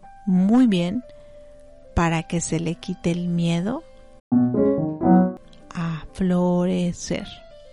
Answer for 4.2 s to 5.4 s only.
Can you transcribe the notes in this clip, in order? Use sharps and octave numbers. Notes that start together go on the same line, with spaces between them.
B2
G#3 C#4
D#3
F#3 B3 E4